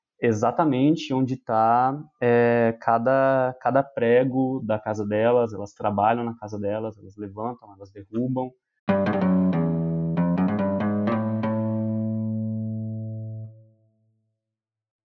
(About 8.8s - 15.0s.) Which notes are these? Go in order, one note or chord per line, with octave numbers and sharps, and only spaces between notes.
G2
G#2
G2
F#2
E2
F2
F#2
G#2
G2
G#2
A#2
A2
A2